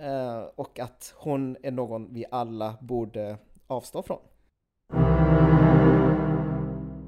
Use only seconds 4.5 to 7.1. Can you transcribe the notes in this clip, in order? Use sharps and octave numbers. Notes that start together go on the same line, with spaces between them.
C2 C3 D#3 E3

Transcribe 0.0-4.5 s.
Eh, och att hon är någon vi alla borde avstå från.